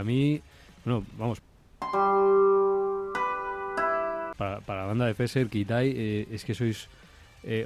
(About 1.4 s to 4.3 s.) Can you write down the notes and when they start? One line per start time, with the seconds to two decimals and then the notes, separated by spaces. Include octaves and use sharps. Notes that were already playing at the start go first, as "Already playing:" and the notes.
1.82 C6
1.93 G3
3.15 B4
3.77 E4